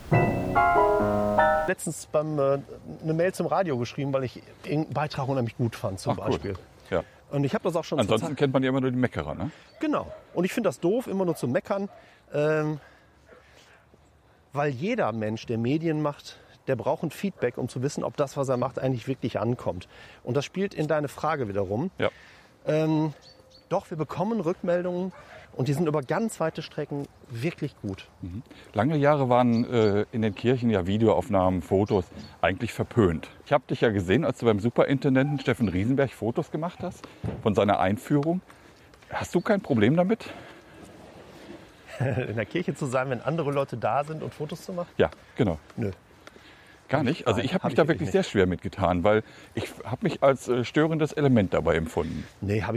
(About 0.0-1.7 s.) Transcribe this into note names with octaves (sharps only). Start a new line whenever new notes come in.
E1 C#2 B6 E7
B1 F#2
F5 G#5 C6 C#6 E6 F6
E4 G#4 D#5 B5
G#2
D#5 G5 A#5 E6 F#6 A6